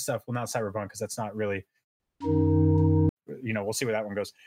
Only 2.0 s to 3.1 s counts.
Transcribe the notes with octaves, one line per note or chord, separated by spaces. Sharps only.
F#2 D#3 D#4
D#4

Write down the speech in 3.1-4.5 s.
you know, we'll see where that one goes.